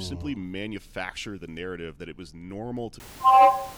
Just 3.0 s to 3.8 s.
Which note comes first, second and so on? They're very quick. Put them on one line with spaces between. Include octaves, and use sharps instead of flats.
C6 G5 C#5